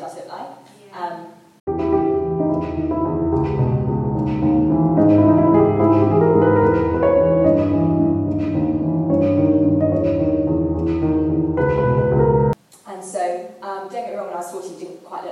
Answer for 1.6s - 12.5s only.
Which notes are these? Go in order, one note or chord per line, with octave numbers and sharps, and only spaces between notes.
E2 G4
E4
E2 G4
E3
D#4
E2 E4
D#3
E4
E2
C#2 G4
B2
C#2
D#2
D#2
E3
G#2 D#4
E4
E3 D#4
E4
G#2 G#4
G4
G#2 E4
G4
E3 G#4
A#4
G#2
B4
A#4
E2 B4
E2 B4
C#5
E3
G2 D#5
E3
G2
D#2
D#2
E3
G2 C#5
D#3
G2
D#5
E2 C#5
D#3
E2
E2
D#3
E2
C#2 B4
B4
B2
B4
C#2
A#4